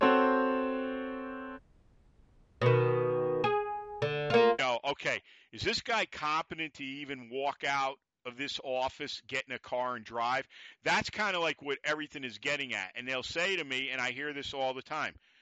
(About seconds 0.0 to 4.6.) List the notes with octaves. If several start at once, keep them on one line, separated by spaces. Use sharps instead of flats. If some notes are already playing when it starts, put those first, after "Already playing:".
C4 F#4 A4 C5 C#5
B2 D#3
G#4
D3
A#3 F4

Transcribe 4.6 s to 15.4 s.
know, okay, is this guy competent to even walk out of this office, get in a car and drive? That's kind of like what everything is getting at. And they'll say to me, and I hear this all the time,